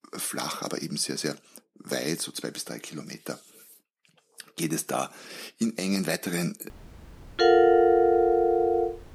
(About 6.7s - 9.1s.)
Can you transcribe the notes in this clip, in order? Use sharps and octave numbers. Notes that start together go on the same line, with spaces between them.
F4 A4 A#4 F5 F#5